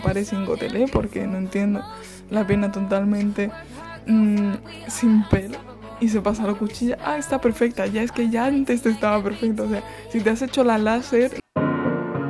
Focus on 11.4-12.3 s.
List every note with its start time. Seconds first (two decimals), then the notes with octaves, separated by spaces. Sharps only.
11.56 F#2 D3 F3 G#3 B3
11.84 D3 F3 A#3 D4
12.15 C#3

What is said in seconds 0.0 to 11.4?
pared sin gotelé porque no entiendo la pierna totalmente mm, sin pelo y se pasa la cuchilla, ah, está perfecta, ya es que ya antes estaba perfecta, o sea, si te has hecho la láser,